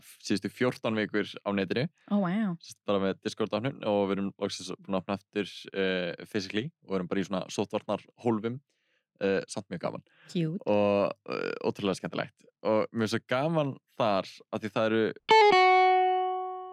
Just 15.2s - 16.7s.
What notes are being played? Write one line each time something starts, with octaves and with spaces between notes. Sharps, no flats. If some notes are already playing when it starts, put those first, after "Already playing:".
A4
G#4
F#4